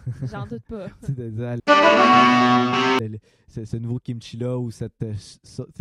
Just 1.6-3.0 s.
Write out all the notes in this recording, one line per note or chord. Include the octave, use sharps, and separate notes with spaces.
G3 D4
A2 E4
B2 F#4
B2
C3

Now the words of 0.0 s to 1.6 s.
J'en doute pas. tu